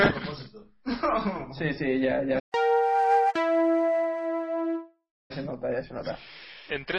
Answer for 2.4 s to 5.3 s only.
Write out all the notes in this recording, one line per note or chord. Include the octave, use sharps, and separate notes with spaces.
A#4 G5
E4 E5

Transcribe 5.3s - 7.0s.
se nota, ya se nota. Entre